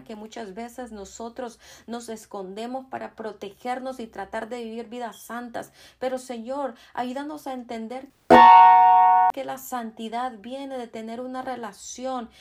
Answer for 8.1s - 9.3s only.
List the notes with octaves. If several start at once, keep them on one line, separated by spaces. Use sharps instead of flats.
F#5 A5 A#5 C#6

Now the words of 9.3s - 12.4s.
que la santidad viene de tener una relación,